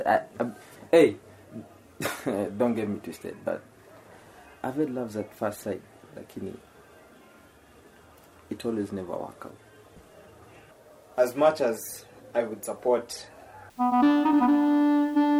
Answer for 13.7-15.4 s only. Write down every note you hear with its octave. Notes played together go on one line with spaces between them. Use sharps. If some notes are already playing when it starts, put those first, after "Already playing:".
B3
B3
D4
D#4
D4
B3
D4
D4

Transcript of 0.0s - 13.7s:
I, um, hey, don't get me twisted, but I've had loves at first sight. like Lakini, it always never work out. as much as I would support